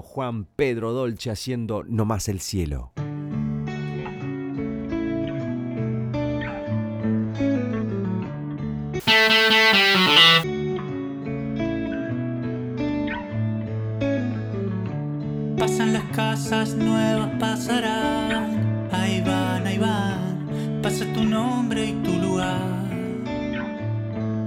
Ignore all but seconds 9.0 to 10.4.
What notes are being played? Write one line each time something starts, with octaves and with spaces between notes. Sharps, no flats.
A3
A3
A3
G3
F#3
D3
E3